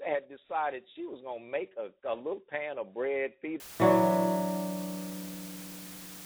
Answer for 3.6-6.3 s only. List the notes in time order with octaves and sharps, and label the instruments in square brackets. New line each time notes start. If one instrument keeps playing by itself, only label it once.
[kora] E3 F#3 D4